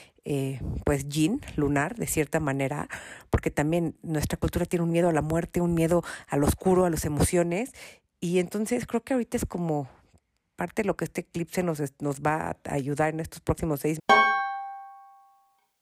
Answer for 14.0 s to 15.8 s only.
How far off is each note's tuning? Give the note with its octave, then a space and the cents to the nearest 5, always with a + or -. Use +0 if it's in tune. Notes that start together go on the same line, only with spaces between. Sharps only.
G5 +10 C#6 +0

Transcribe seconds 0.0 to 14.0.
eh, pues yin, lunar, de cierta manera, porque también nuestra cultura tiene un miedo a la muerte, un miedo al oscuro, a las emociones, y entonces creo que ahorita es como parte de lo que este eclipse nos, nos va a ayudar en estos próximos seis